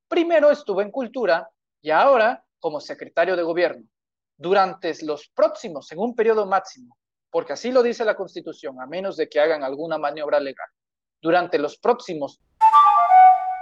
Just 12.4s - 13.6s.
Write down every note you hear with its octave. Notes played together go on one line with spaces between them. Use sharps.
A5
D6
G#5
F5
F#5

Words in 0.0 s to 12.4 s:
Primero estuvo en cultura y ahora como secretario de gobierno. Durante los próximos, en un periodo máximo, porque así lo dice la Constitución, a menos de que hagan alguna maniobra legal, durante los próximos